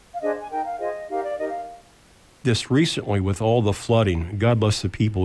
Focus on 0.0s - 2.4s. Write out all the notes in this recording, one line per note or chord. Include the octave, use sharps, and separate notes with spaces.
F5
D4 G#4 C5 D#5
G#5
D#4 A#4 G5
F5
F4 G#4 C5 D#5
D#4 G4 A#4 F5
D5
D#4 G4 A#4 D#5
F5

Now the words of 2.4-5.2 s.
this recently with all the flooding. God bless the people